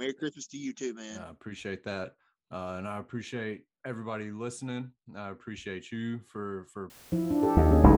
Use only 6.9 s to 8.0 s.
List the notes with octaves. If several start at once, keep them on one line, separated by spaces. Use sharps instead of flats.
F3 E4
D4
G4 A4
D#2
A#3 C#4 G#4
F#1 C#2 A2 A3 D#4